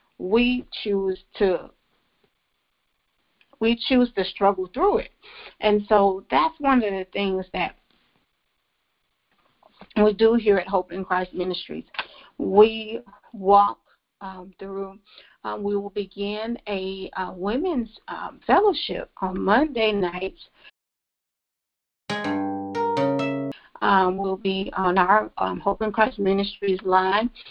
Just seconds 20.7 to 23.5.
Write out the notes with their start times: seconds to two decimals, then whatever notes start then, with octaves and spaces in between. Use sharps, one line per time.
22.09 G#3
22.24 G2
22.75 A#4
22.97 C#3
23.19 E5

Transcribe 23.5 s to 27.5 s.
um, will be on our um, Hope in Christ Ministries line,